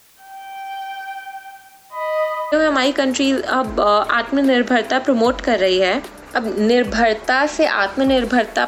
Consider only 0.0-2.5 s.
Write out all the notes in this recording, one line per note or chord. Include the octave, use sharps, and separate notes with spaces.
G5
D#5 B5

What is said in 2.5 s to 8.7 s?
हुए हमारी कंट्री अब आत्मनिर्भरता प्रमोट कर रही है. अब निर्भरता से आत्मनिर्भरता